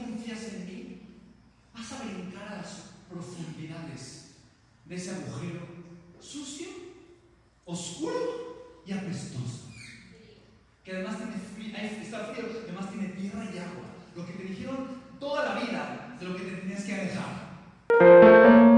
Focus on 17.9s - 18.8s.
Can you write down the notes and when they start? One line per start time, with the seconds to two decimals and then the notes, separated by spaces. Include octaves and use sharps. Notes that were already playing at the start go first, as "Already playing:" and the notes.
Already playing: A#4
18.00 F3 C5
18.22 A3
18.44 A#3 C#5